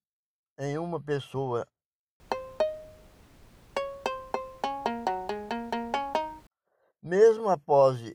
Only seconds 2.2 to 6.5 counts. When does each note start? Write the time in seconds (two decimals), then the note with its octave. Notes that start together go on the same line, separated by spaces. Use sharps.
2.32 C5
2.60 D#5
3.76 C#5
4.06 C5
4.34 C5
4.64 C#4
4.86 A#3
5.07 F#3
5.29 G#3
5.51 A#3
5.72 A#3
5.94 C#4
6.15 D#4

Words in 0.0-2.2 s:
em uma pessoa